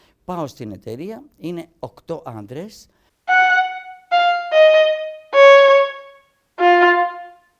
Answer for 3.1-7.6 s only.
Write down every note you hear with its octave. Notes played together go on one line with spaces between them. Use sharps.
F#5
F5
D#5
C#5
F4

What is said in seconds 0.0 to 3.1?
πάω στην εταιρεία, είναι 8 άντρες